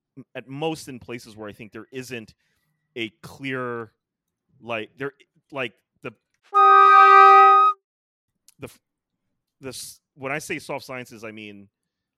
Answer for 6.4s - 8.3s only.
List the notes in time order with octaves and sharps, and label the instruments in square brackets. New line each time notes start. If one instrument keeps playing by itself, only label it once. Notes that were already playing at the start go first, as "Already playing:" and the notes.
[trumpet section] G4 [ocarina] D#6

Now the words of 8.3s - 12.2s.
the this when I say soft sciences, I mean